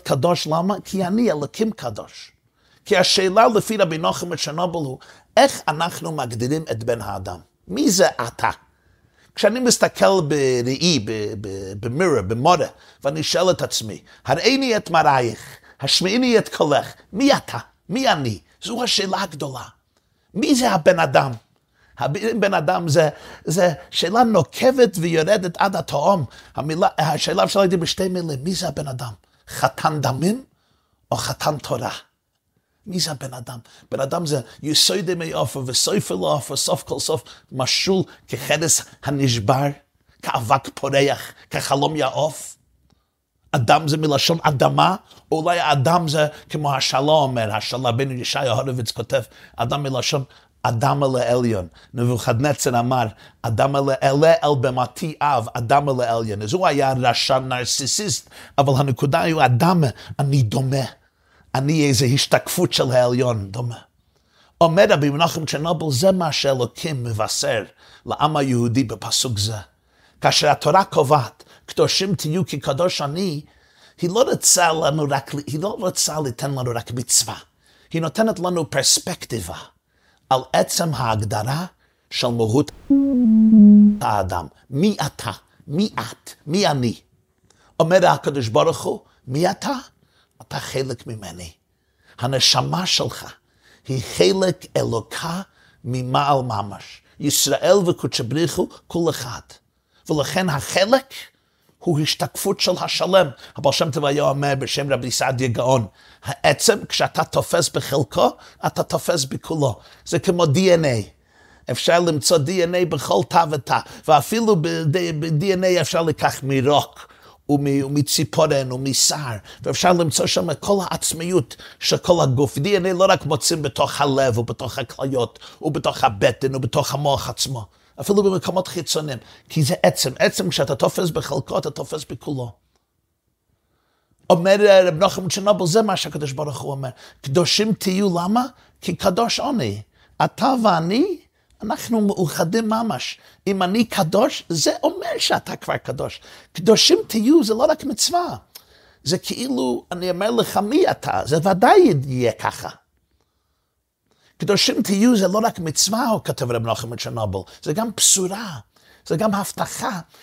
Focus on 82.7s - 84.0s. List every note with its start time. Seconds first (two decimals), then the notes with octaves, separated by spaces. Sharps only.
82.90 C#4
83.13 B3
83.25 A3
83.52 A3
83.58 G#3